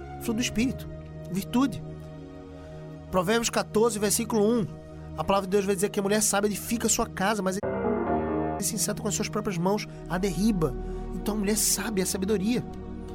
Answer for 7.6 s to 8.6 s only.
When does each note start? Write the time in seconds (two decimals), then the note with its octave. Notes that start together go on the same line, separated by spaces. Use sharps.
7.63 C2 C5
7.73 A#4
7.84 A#2 G#4
7.96 F4
8.06 D#2 F4
8.27 D#3 G#4